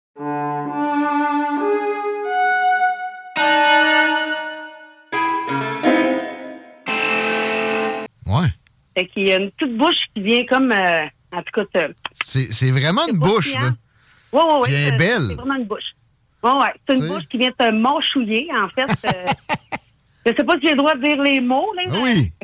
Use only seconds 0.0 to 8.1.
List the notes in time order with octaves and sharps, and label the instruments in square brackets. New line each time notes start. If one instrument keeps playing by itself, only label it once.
[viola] D3
D4
G#4
F#5
[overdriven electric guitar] D#4 [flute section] D5 A5 [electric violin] F#6
[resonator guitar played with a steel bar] E4 G#4 G5
C#3 A#3
A3
[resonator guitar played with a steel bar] G#3 B3 D#4 [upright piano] C4 E4 F5
[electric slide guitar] A3 C4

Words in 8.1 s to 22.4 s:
Ouais. Fait qu'il y a une petite bouche qui vient comme, euh, en tout cas, C'est vraiment une bouche, là. Ouais, ouais, ouais. Puis elle est c'est- belle. C'est vraiment une bouche. Ouais, ouais. C'est une bouche qui vient te mâchouiller, en fait. je sais pas si j'ai le droit de dire les mots, là. Ah oui. avec